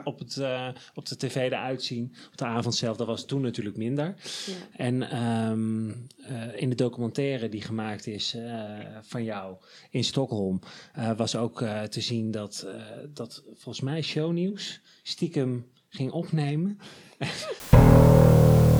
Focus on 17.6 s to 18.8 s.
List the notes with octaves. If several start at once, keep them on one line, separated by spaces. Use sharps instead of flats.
D#1